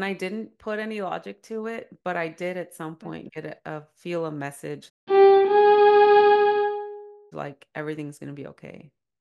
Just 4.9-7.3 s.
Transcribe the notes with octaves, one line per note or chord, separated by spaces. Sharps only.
G4
G#4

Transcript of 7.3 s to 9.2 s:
like everything's going to be okay.